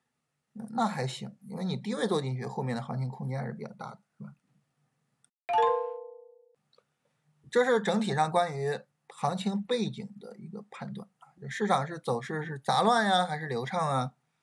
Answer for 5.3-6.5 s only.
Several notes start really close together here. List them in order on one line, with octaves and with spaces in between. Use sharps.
F5 A5 A#4 C6 B4